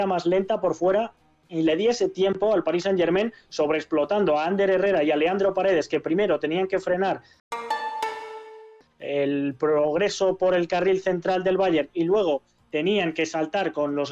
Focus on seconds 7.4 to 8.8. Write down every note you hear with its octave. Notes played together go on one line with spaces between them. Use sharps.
A#3
A5
A4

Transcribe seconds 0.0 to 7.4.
más lenta por fuera y le diese tiempo al Paris Saint Germain sobreexplotando a Ander Herrera y a Leandro Paredes, que primero tenían que frenar